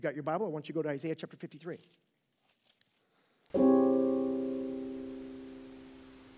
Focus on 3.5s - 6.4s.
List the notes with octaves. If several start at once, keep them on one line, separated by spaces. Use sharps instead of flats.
C4 E4 G4 G#4 C5 C#5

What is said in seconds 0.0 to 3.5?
got your Bible, I want you to go to Isaiah chapter 53.